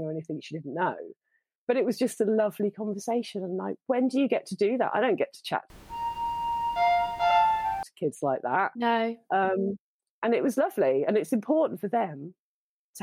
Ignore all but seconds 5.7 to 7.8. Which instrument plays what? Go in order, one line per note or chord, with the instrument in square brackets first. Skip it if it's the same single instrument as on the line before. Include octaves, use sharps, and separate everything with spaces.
[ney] A#5
A#5
[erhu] F5
[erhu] F5 [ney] A5
[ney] G5